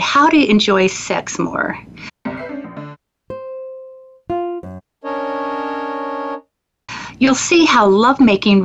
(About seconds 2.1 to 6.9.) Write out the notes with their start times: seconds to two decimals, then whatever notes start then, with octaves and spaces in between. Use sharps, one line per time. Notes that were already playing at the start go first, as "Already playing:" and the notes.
2.25 G1 C2 C3 A#5 C#7
2.37 B4 E5 G6 C7
2.49 C#4 D4
2.64 A#1
2.77 D3
3.30 C5
4.30 F4
4.63 F#2
5.04 C#4 D4 A#4 C#5 D#5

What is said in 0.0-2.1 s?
how to enjoy sex more.